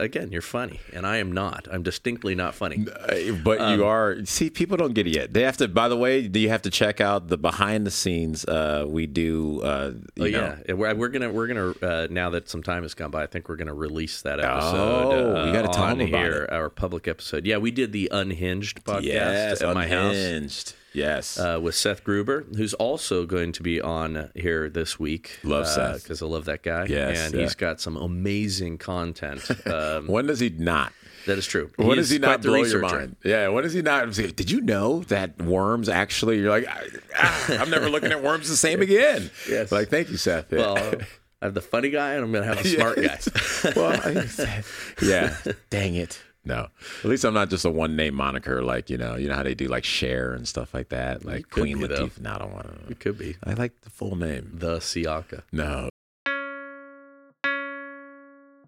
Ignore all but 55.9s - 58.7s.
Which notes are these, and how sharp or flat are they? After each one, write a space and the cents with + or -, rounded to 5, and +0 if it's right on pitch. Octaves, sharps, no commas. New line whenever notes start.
C#4 +5
C#4 +10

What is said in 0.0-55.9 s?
again, you're funny, and I am not. I'm distinctly not funny. Uh, But Um, you are. See, people don't get it yet. They have to. By the way, do you have to check out the behind the scenes? Uh, we do. Uh, you Oh yeah, we're, we're gonna we're gonna uh, now that some time has gone by, I think we're gonna release that episode. Oh, gotta tell on them about here, our public episode. Yeah, we did the Unhinged podcast Yes, at my house. Yes. uh, with Seth Gruber, who's also going to be on here this week. Love Seth. because I love that guy. Yes, and yeah. he's got some amazing content. Um, when does he not? that is true. When does he not blow your mind? Yeah, when does he not? Did you know that worms actually? You're like, ah, I'm never looking at worms the same again. Yes. Like, thank you, Seth. Yeah. Well, I have the funny guy, and I'm going to have the smart guy. well, I, yeah. Dang it. No. At least I'm not just a one name moniker. Like you know, you know how they do like Cher and stuff like that. Like could Queen. Latifah. No, I don't want to. It could be I like the full name. the Siaka. No.